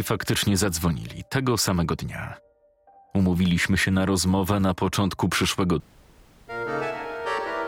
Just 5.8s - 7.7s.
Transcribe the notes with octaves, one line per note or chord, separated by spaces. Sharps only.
A#2 A#4 F5
C#3 A#3 D#4 A4
E5 F#5 G#5 A5
A#4
G4 A4 C#5 D5 A#5 G6
E4 A#4 B4